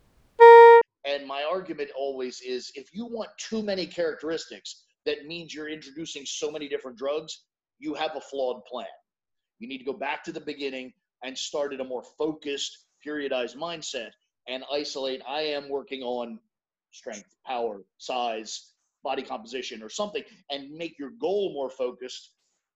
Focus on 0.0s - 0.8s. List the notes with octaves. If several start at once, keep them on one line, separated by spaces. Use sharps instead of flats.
A#4